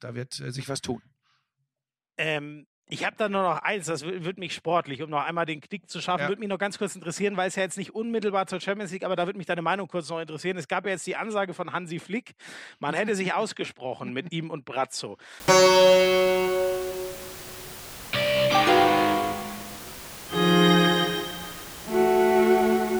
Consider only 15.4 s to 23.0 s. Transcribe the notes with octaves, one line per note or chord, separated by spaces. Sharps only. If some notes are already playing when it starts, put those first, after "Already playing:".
F#3
C2 D5
D#3 G#3 G5 D6
F#4 B4 F5
D#3 F3 F4 G#4 G6 A#6
A3 F#4